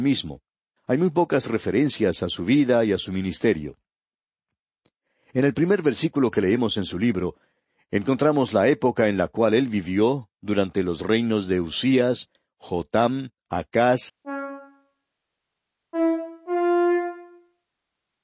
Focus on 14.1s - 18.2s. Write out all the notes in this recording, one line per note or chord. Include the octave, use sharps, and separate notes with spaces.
C#4
E4
F4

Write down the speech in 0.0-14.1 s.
mismo. Hay muy pocas referencias a su vida y a su ministerio. En el primer versículo que leemos en su libro, encontramos la época en la cual él vivió durante los reinos de Usías, Jotam, Acaz